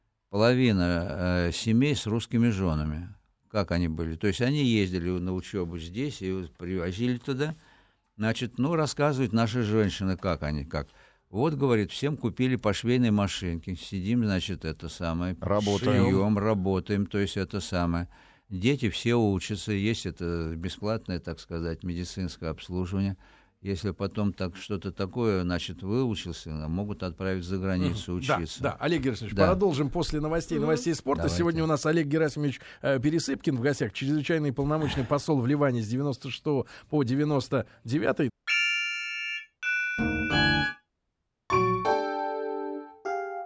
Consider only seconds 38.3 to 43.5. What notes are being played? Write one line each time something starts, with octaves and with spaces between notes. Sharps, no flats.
F6 A6 C#7 D7 E7 F7
F#6 D7 E7
E1 D2 G#2 A#3
F#1 D2 D3 E3 G#5 D6 F#7
A#1 F#3 C#6 A6 D7
D4 G4 A4 G5
G4 G#4 F5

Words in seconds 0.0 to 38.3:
половина э, семей с русскими женами. Как они были? То есть они ездили на учебу здесь и привозили туда. Значит, ну, рассказывают наши женщины, как они, как. Вот, говорит, всем купили по швейной машинке. Сидим, значит, это самое. Работаем. Шьем, работаем, то есть это самое. Дети все учатся, есть это бесплатное, так сказать, медицинское обслуживание. Если потом так что-то такое, значит, выучился, могут отправить за границу учиться. Да, да, Олег Герасимович, Да. продолжим после новостей, новостей спорта. Давайте. Сегодня у нас Олег Герасимович э, Пересыпкин в гостях, чрезвычайный полномочный посол в Ливане с 96 по 99.